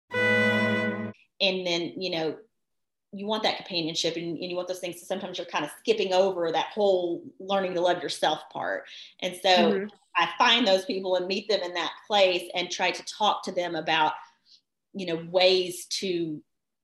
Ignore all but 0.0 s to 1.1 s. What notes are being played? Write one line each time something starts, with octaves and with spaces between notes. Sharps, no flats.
A2 G#3 B4